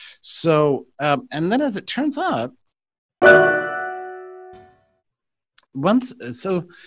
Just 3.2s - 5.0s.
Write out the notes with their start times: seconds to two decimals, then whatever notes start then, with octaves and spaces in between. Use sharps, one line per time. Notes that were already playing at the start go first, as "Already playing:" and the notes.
3.22 F#4 D5 E5 F#6